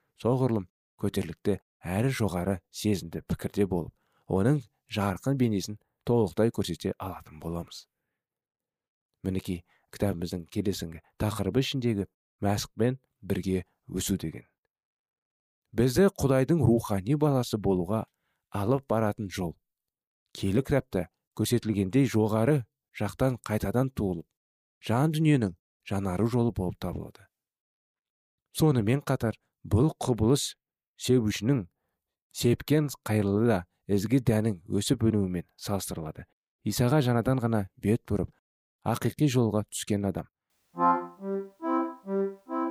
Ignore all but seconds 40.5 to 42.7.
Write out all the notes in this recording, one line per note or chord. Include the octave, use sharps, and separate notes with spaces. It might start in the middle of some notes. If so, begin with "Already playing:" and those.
F3 C4 F4
G3
C4 E4
G3
C4 E4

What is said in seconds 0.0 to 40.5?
соғұрлым көтерлікті әрі жоғары сезімді пікірде болып оның жарқын бейнесін толықтай көрсете алатын боламыз. Мінекей кітабымыздың келесіңгі тақырыбы ішіндегі мәсіхпен бірге өсу деген. Бізді құдайдың рухани баласы болуға алып баратын жол. Келі кітапта көрсетілгендей жоғары жақтан қайтадан туылып жан дүниенің жанары жолы болып табылады. Сонымен қатар бұл құбылыс себушінің сепкен қайырлы да ізгі дәнің өсіп өнуімен салыстырылады. Исаға жаңадан ғана бет бұрып ақиқи жолға түскен адам